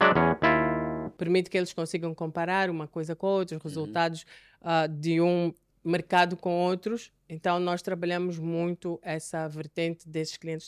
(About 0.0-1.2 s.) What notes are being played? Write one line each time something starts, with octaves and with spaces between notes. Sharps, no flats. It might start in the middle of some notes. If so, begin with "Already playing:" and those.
F#3 G#3 D4 F#4 D5 E5
E2 C#4 G#4
D#2 E4 F4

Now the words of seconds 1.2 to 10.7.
permite que eles consigam comparar uma coisa com a outra, os resultados ah, de um mercado com outros. Então, nós trabalhamos muito essa vertente desses clientes.